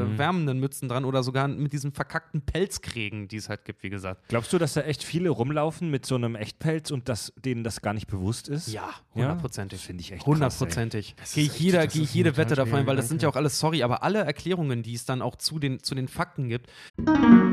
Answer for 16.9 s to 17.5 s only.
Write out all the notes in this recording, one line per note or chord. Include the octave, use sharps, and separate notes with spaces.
E4
D#4
C#4
A#3
F#3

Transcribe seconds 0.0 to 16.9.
äh, wärmenden Mützen dran oder sogar mit diesen verkackten Pelzkrägen, die es halt gibt, wie gesagt. Glaubst du, dass da echt viele rumlaufen mit so einem Echtpelz und dass denen das gar nicht bewusst ist? Ja, Ja? hundertprozentig. Das finde ich echt Hundertprozentig. Gehe ich, jeder, gehe ich jede Wette davon weil das sind ja auch alles, sorry, aber alle Erklärungen, die es dann auch zu den, zu den Fakten gibt,